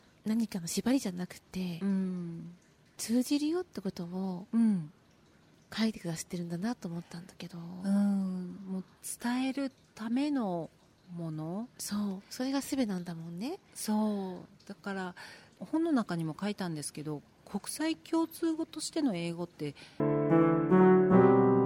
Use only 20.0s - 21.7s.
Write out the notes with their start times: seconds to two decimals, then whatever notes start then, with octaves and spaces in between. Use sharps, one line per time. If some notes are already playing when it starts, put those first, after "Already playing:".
Already playing: D3 A3 E4 A4 C5
20.30 E3
20.71 F#3
21.11 B2 F#3 G3 C4 G4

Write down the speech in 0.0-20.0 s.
何かの縛りじゃなくて、うん。通じるよってことをうん。書いてくださってるんだなと思ったんだけど、うん。もう伝えるためのもの？そう。それが全てなんだもんね。そう。だから本の中にも書いたんですけど国際共通語としての英語って